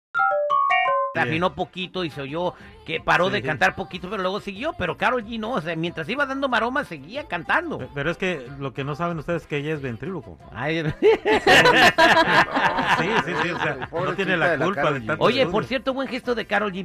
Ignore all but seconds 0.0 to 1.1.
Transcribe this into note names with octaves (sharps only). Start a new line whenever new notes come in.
G5 E6 F6
D5
C#6 D6
F5 F#5 A#6 C#7 D7 F7
C#5 C6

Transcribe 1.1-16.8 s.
desafinó poquito y se oyó que paró de Sí. cantar poquito, pero luego siguió. Pero Carol G no, o sea, mientras iba dando maromas seguía cantando. Pe- Pero es que lo que no saben ustedes es que ella es ventríloco. Ay, Sí, sí, sí, o sea, no tiene de la la culpa de G. tanto Oye, estudio. por cierto, buen gesto de Carol G.